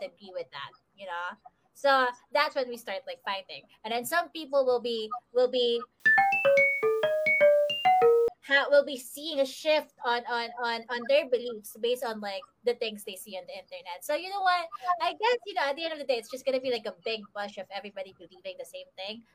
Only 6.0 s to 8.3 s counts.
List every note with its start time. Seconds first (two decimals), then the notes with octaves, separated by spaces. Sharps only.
6.06 A6
6.18 G5
6.32 E7
6.45 C#5
6.57 C#7
6.83 A4
7.03 D#5
7.26 C#7
7.41 D5
7.70 F7
7.85 F#5
8.02 A#4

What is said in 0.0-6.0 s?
agree with that, you know. So that's when we start like fighting, and then some people will be will be